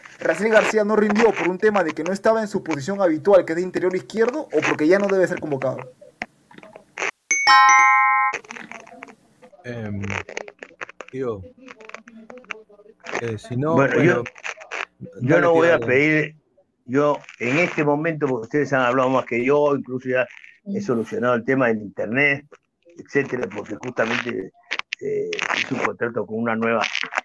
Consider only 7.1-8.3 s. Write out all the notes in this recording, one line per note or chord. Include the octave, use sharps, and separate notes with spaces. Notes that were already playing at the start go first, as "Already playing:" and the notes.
C#7
G#5 C6 E6 G6 A#6
C7
C#7